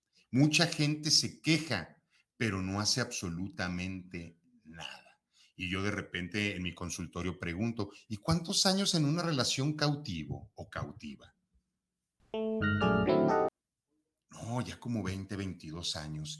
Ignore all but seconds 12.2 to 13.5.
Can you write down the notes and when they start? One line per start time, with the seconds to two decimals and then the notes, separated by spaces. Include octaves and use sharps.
12.34 A3
12.61 G1 G#2 F6 F#6 A#6
12.81 A#1 F#2 A3 G#4 D5 F6
13.06 D3 D#3 F#3 A3 C4 E4
13.28 G4 A4 D#5 F#5